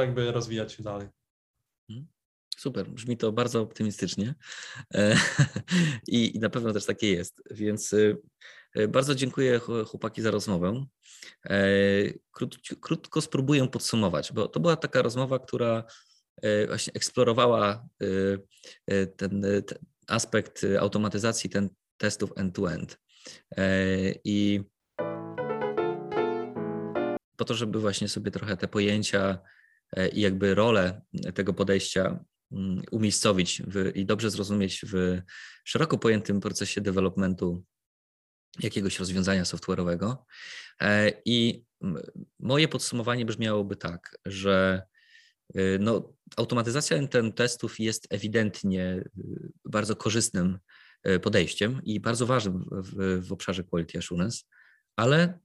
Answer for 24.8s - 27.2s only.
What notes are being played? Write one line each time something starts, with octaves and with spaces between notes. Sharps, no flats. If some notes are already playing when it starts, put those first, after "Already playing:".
A2 E3 A3 B4 D5
D3 A3 B4
A4
G#4 B4
D3 F3 G#3 F4 A4
G#4
B2 G#3 F4 A4
A2 E3 G#3
B2 G#3 D4 F4